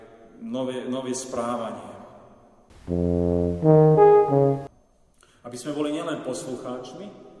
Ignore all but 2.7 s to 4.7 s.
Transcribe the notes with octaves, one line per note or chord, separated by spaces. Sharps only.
F2
D#3
G#4
C#3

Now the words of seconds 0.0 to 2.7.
nové, nové správanie.